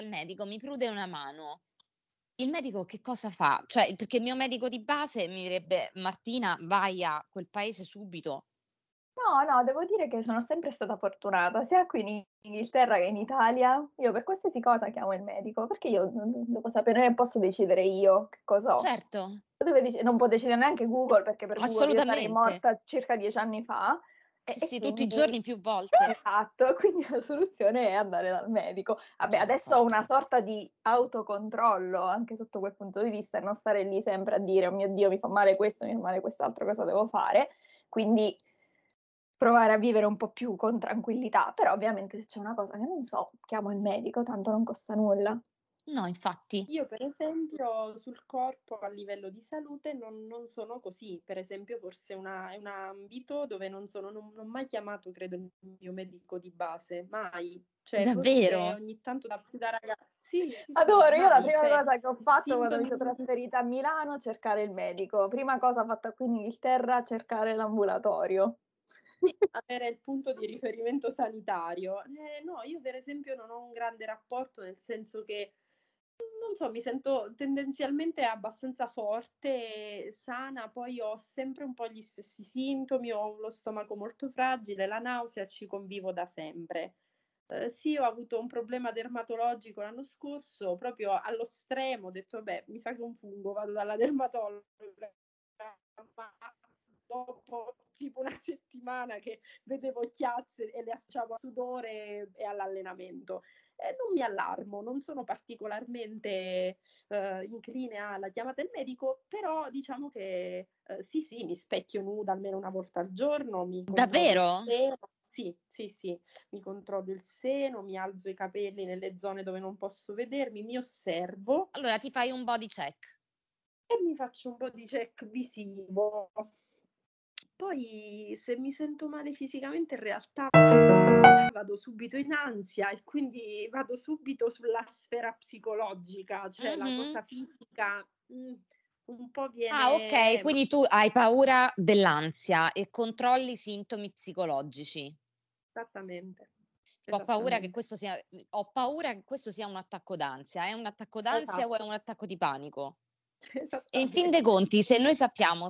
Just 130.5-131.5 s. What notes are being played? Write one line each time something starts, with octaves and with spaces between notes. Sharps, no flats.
D#3 E5
A#3
F#3
A#3
F#5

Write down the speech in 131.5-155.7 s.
vado subito in ansia e quindi vado subito sulla sfera psicologica, cioè la cosa fisica mh, un po' viene... Ah, ok, quindi tu hai paura dell'ansia e controlli i sintomi psicologici. Esattamente. Ho paura che Esattamente. questo sia ho paura che questo sia un attacco d'ansia. È un attacco d'ansia o è Esatto. un attacco di panico? E in fin dei conti, se noi sappiamo